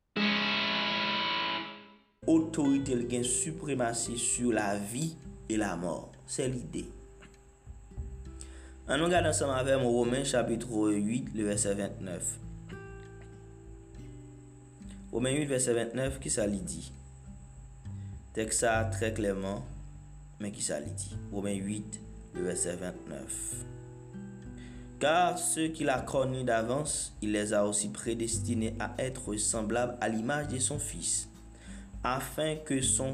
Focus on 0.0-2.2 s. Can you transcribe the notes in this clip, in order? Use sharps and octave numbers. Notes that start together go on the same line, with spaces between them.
G#3 C#4 E4